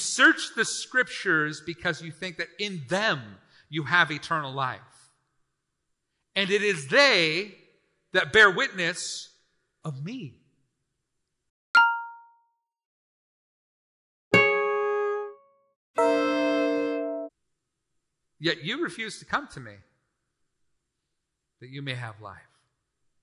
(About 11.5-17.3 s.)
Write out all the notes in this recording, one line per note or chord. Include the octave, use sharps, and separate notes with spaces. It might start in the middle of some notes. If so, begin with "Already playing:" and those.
A#5 F6
G#4 C#5
D4 A#4 C5 E5